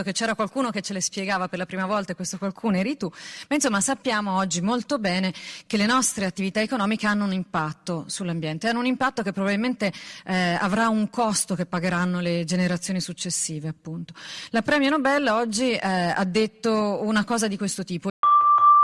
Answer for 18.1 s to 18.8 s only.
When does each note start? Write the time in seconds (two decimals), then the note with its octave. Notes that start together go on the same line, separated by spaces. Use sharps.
18.23 D6
18.41 D6
18.58 D6